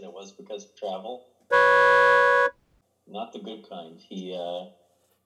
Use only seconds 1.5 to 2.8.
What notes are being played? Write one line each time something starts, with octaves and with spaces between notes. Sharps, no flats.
B4 C#5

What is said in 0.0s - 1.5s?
and it was because of travel,